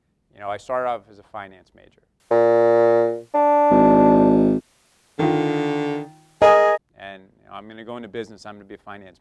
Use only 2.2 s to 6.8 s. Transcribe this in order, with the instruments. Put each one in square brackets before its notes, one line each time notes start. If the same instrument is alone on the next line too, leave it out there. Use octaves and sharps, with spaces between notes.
[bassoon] A#2
D4
[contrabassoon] G#1
[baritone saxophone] D3 [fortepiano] D#3 F4
[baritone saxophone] G#4 [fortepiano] A#4 G#5 [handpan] D#5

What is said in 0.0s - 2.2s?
You know, I started off as a finance major.